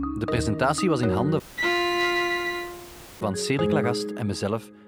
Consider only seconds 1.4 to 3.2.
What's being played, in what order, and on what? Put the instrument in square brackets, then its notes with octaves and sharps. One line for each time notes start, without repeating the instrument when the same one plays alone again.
[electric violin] F4 B6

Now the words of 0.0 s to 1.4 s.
De presentatie was in handen